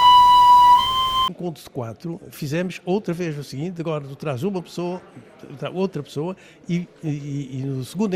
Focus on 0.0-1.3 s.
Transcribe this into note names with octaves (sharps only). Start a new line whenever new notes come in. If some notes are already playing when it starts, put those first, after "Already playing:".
Already playing: B5
C6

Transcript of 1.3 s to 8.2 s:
encontro de quatro, fizemos outra vez o seguinte: agora tu traz uma pessoa, outra pessoa, e, e, e no segundo